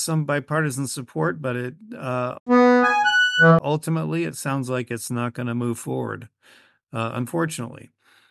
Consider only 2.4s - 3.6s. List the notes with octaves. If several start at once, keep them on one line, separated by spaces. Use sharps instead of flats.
B3
G#5
F#6
E3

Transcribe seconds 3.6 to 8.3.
ultimately it sounds like it's not going to move forward. Uh, unfortunately,